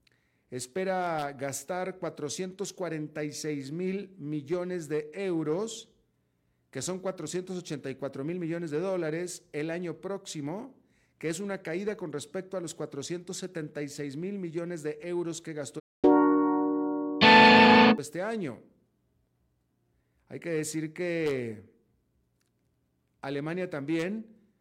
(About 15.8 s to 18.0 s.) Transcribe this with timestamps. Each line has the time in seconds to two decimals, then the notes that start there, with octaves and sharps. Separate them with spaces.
16.04 D4 F#4 A#4
17.22 A3 B3 A5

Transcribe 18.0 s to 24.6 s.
este año. Hay que decir que Alemania también